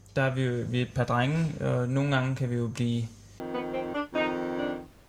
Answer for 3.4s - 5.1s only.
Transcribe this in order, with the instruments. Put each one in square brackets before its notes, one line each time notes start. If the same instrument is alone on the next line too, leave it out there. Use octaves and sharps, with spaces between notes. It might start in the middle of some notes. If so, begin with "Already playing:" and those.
Already playing: [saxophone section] F2 D#3
B3
C4
D4
F2 D#3 D#4
D4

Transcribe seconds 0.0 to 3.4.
der er vi jo vi er et par drenge, og nogle gange kan vi jo blive...